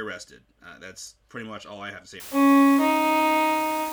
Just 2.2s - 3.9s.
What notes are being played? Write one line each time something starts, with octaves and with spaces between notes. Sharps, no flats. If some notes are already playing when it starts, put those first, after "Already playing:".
C#4
D#4